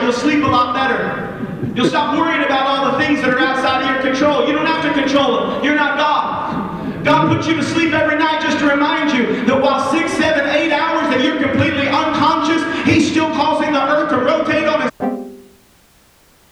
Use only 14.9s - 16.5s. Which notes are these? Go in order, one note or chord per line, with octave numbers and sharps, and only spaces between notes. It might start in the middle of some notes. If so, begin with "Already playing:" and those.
G3 G#3 B3 C4 F4 G4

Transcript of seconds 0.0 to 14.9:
You'll sleep a lot better. You'll stop worrying about all the things that are outside of your control. You don't have to control them. You're not God. God puts you to sleep every night just to remind you that while six, seven, eight hours that you're completely unconscious, He's still causing the earth to rotate on His